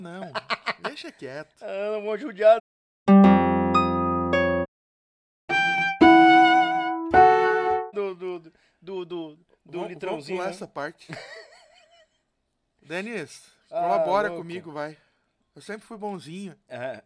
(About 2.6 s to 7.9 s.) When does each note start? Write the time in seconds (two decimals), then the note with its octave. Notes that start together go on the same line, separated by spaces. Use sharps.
3.08 G3
3.24 F2
3.74 D#6
4.33 C#5
5.51 G5
6.01 E4 F#5
7.14 F#4 A4 F#5